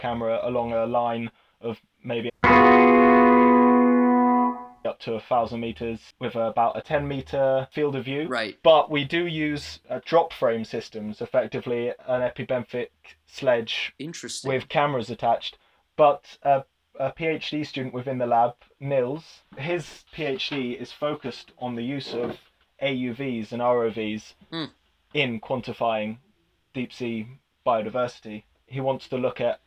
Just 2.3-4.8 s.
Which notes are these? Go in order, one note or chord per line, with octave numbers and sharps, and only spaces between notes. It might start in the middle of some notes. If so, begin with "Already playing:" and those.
B3 F4 F#4 G#4